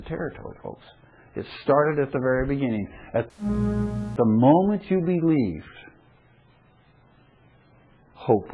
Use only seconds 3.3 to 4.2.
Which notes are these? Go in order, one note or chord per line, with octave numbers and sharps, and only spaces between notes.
B1 A#2 G#3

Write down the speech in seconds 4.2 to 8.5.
the moment you believed, hope